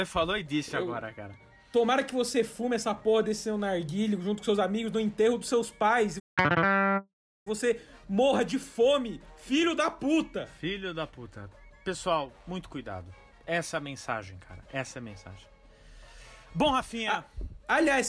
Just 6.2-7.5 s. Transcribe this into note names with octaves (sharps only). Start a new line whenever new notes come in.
F#3
D3
F3
E3
G3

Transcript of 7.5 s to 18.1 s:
você morra de fome, filho da puta. Filho da puta. Pessoal, muito cuidado. Essa é a mensagem, cara. Essa é a mensagem. Bom, Rafinha. Aliás,